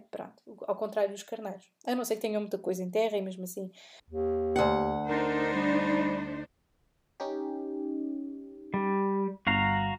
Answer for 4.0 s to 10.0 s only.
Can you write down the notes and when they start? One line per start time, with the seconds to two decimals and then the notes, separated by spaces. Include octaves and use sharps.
4.10 D#2
4.56 D2 F#5
5.08 D4 D#4 A#4 C5
5.54 G3
7.20 C#4 D#4 G4
8.74 G3
9.47 G1 F#4 F5 A#5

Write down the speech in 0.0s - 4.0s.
Pronto. Ao contrário dos carneiros. A não ser que tenham muita coisa em terra e mesmo assim